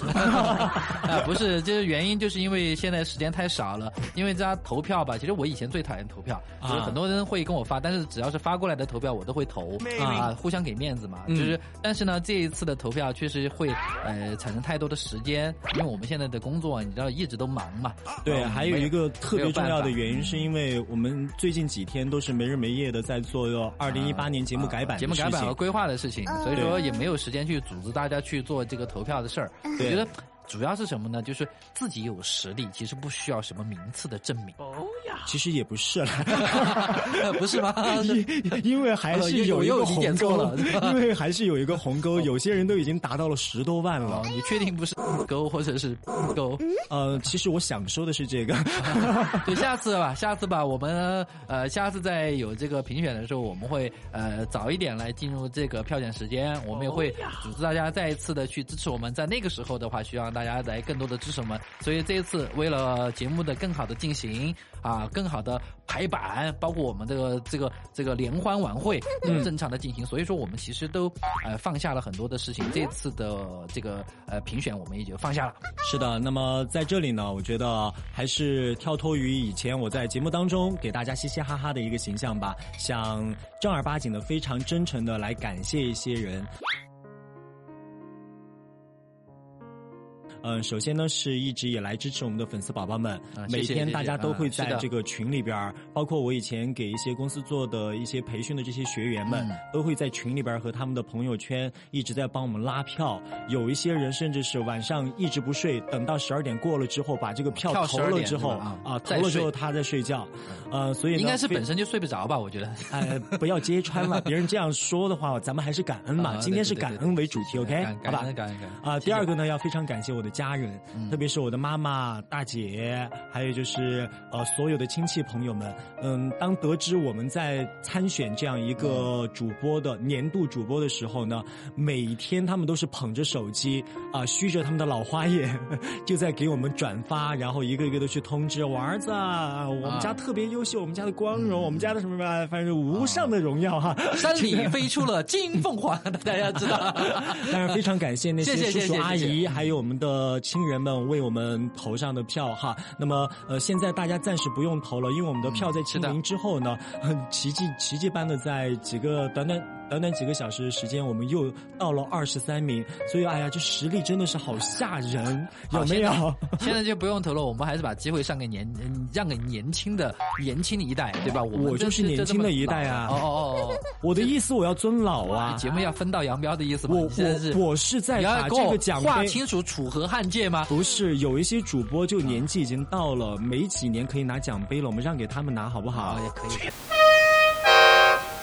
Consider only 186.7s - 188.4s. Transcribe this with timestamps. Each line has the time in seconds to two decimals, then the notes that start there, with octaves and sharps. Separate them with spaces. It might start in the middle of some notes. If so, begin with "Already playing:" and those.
186.91 D#5
187.65 F#4 A#4 C5 C#5 D#5 G5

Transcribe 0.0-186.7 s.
啊，不是，就是原因就是因为现在时间太少了。因为大家投票吧，其实我以前最讨厌投票，就是很多人会跟我发，但是只要是发过来的投票，我都会投啊，互相给面子嘛。就是，但是呢，这一次的投票确实会呃产生太多的时间，因为我们现在的工作，你知道，一直都。忙嘛？对，还有一个特别重要的原因，是因为我们最近几天都是没日没夜的在做二零一八年节目改版、节目改版和规划的事情，所以说也没有时间去组织大家去做这个投票的事儿。我觉得。主要是什么呢？就是自己有实力，其实不需要什么名次的证明。哦呀，其实也不是了，不是吗？因为还是有一个鸿沟，因为还是有一个鸿沟。有些人都已经达到了十多万了。你确定不是沟或者是沟？呃，其实我想说的是这个。对，下次吧，下次吧，我们呃，下次再有这个评选的时候，我们会呃早一点来进入这个票选时间。我们也会组织大家再一次的去支持我们。在那个时候的话，需要。大家来更多的支持我们，所以这一次为了节目的更好的进行啊，更好的排版，包括我们这个这个这个联欢晚会正常的进行，所以说我们其实都呃放下了很多的事情。这次的这个呃评选我们也就放下了。是的，那么在这里呢，我觉得还是跳脱于以前我在节目当中给大家嘻嘻哈哈的一个形象吧，想正儿八经的、非常真诚的来感谢一些人。嗯，首先呢，是一直以来支持我们的粉丝宝宝们，每天大家都会在这个群里边包括我以前给一些公司做的一些培训的这些学员们，都会在群里边和他们的朋友圈一直在帮我们拉票。有一些人甚至是晚上一直不睡，等到十二点过了之后，把这个票投了之后啊，投了之后他在睡觉。呃，所以应该是本身就睡不着吧？我觉得， 哎，不要揭穿了。别人这样说的话，咱们还是感恩嘛。今天是感恩为主题，OK？好吧，感恩感恩啊。第二个呢，要非常感谢我的。家人，特别是我的妈妈、大姐，还有就是呃所有的亲戚朋友们，嗯，当得知我们在参选这样一个主播的年度主播的时候呢，每天他们都是捧着手机啊，虚着他们的老花眼，就在给我们转发，然后一个一个的去通知我儿子，我们家特别优秀，我们家的光荣，我们家的什么什么，反正无上的荣耀。哈， 山里飞出了金凤凰，大家知道，当然非常感谢那些叔叔阿姨，还有我们的。呃，亲人们为我们投上的票哈，那么呃，现在大家暂时不用投了，因为我们的票在清零之后呢，奇迹奇迹般的在几个短短。短短几个小时的时间，我们又到了二十三名，所以哎呀，这实力真的是好吓人，有没有？现在就不用投了，我们还是把机会上给年，让给年轻的年轻的一代，对吧？我就是年轻的一代啊！哦哦哦，我的意思我要尊老啊！节目要分道扬镳的意思吗？我我我是在把这个奖划清楚楚河汉界吗？不是，有一些主播就年纪已经到了，没几年可以拿奖杯了，我们让给他们拿好不好？也可以。